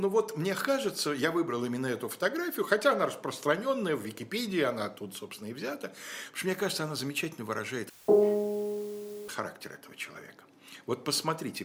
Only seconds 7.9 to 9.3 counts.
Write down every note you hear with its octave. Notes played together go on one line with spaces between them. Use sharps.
G#3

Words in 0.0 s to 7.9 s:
Но вот мне кажется, я выбрал именно эту фотографию, хотя она распространенная в Википедии, она тут, собственно, и взята. Потому что мне кажется, она замечательно выражает